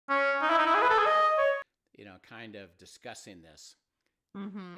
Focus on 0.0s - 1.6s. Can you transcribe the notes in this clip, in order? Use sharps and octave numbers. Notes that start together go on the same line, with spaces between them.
C#4
D#4
E4
D#4
E4
G#4
B4
A4
G#4
D#5
C#5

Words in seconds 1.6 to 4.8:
you know, kind of discussing this. Mm-hmm.